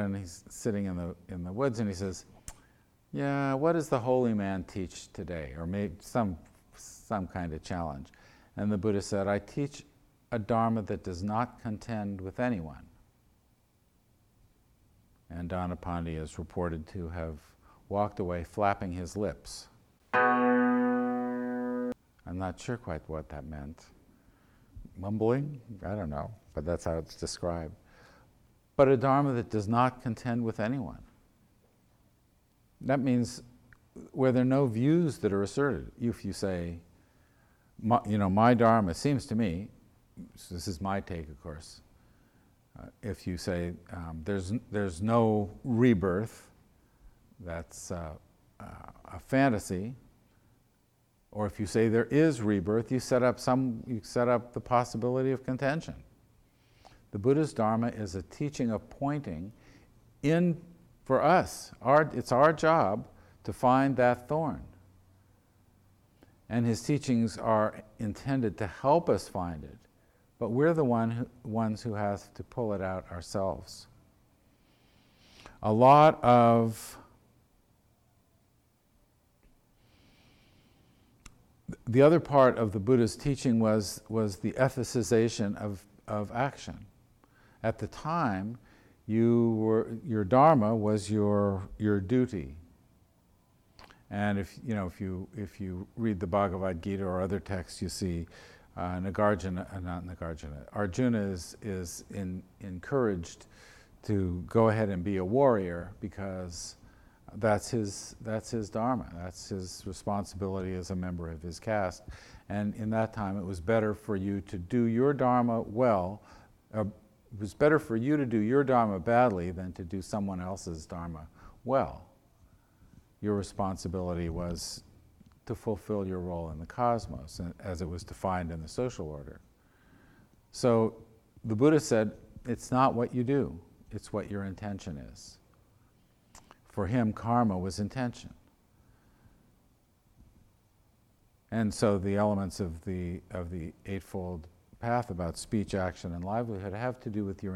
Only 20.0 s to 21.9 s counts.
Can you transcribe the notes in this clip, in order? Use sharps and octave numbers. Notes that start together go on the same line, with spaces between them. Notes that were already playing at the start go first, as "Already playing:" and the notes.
B2 B3